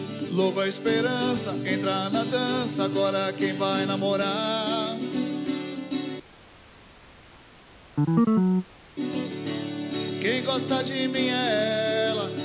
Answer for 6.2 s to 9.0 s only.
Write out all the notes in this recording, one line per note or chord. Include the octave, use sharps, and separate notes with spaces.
D3
E3
A#3
A3
F#3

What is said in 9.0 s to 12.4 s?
Quem gosta de mim é ela,